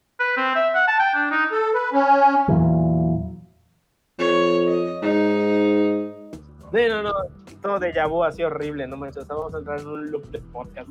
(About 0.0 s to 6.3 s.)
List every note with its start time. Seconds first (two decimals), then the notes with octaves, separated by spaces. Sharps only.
0.20 B4
0.37 C4
0.55 E5
0.75 F#5
0.87 A5
0.99 G5
1.14 D4
1.31 D#4
1.52 A4
1.74 B4
1.93 C#4
2.48 E2 A#2 E3 F#3
4.19 F2 C#5
4.67 D#5
5.02 G#2 D#4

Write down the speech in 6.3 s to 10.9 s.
Sí, no, no, todo de vu así horrible, no manches. Vamos a entrar en un loop de podcast.